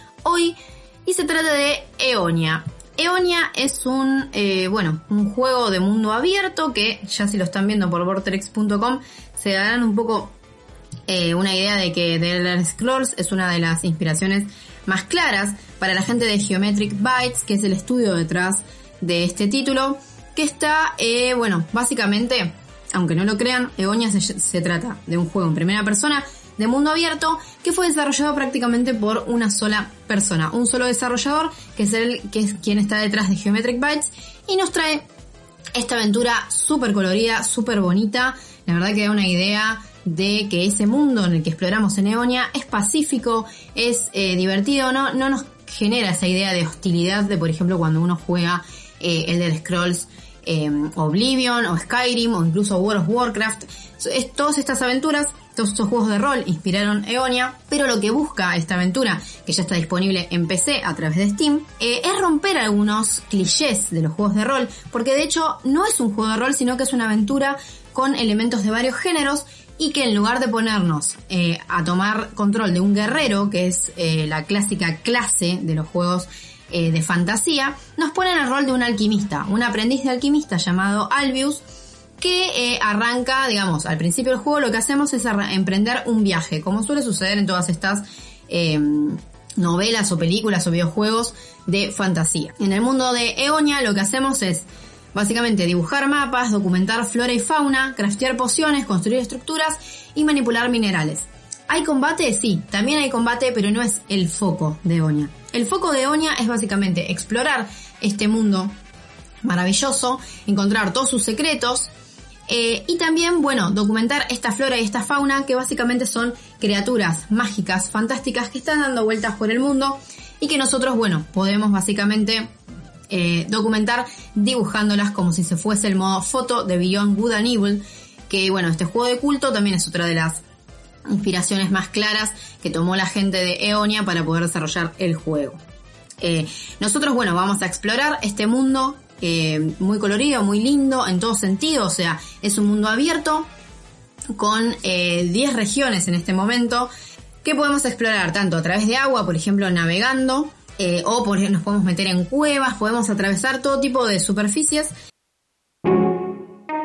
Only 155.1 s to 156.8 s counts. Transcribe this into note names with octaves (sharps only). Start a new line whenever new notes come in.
F3 G#3 C#4 F#4
D#4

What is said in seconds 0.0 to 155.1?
hoy y se trata de Eonia. Eonia es un, eh, bueno, un juego de mundo abierto que ya si lo están viendo por vortex.com se darán un poco una idea de que The Elder Scrolls es una de las inspiraciones más claras para la gente de Geometric Bytes, que es el estudio detrás de este título, que está, eh, bueno, básicamente, aunque no lo crean, Eonia se, trata de un juego en primera persona de mundo abierto que fue desarrollado prácticamente por una sola persona, un solo desarrollador que es el que es quien está detrás de Geometric Bytes y nos trae esta aventura súper colorida, súper bonita, la verdad que da una idea de que ese mundo en el que exploramos en Eonia es pacífico, es eh, divertido, no, no nos genera esa idea de hostilidad de, por ejemplo, cuando uno juega eh, Elder Scrolls eh, Oblivion o Skyrim o incluso World of Warcraft. Es, todas estas aventuras, todos estos juegos de rol inspiraron Eonia, pero lo que busca esta aventura, que ya está disponible en PC a través de Steam, eh, es romper algunos clichés de los juegos de rol, porque de hecho no es un juego de rol, sino que es una aventura con elementos de varios géneros y que en lugar de ponernos eh, a tomar control de un guerrero, que es eh, la clásica clase de los juegos eh, de fantasía, nos ponen el rol de un alquimista, un aprendiz de alquimista llamado Albius, que arranca, digamos, al principio del juego lo que hacemos es emprender un viaje, como suele suceder en todas estas em, novelas o películas o videojuegos de fantasía. En el mundo de Eonia lo que hacemos es Básicamente dibujar mapas, documentar flora y fauna, craftear pociones, construir estructuras y manipular minerales. ¿Hay combate? Sí, también hay combate, pero no es el foco de Oña. El foco de Oña es básicamente explorar este mundo maravilloso, encontrar todos sus secretos eh, y también, bueno, documentar esta flora y esta fauna que básicamente son criaturas mágicas, fantásticas que están dando vueltas por el mundo y que nosotros, bueno, podemos básicamente eh, documentar dibujándolas como si se fuese el modo foto de Beyond Good and Evil, que bueno, este juego de culto también es otra de las inspiraciones más claras que tomó la gente de Eonia para poder desarrollar el juego. Eh, nosotros, bueno, vamos a explorar este mundo eh, muy colorido, muy lindo en todo sentido, o sea, es un mundo abierto con 10 eh, regiones en este momento que podemos explorar tanto a través de agua, por ejemplo, navegando, o por, nos podemos meter en cuevas, podemos atravesar todo tipo de superficies.